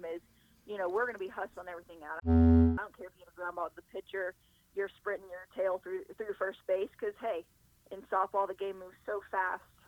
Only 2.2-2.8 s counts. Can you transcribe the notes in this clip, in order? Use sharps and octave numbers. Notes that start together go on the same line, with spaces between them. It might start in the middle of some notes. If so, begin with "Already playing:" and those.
E2